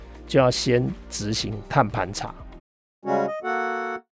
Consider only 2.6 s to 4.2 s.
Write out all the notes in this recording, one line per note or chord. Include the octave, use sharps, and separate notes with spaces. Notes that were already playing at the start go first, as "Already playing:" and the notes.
C#3 G3 G#3 C#4 F#4
D#5
A#3 F#4 A4 F#5